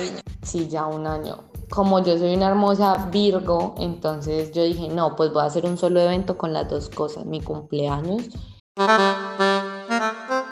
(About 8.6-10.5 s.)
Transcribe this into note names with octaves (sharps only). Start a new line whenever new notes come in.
G3
A3
G3
G3
A#3
A3
C4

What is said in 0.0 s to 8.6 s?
sí, ya un año. Como yo soy una hermosa Virgo, entonces yo dije, no, pues voy a hacer un solo evento con las dos cosas, mi cumpleaños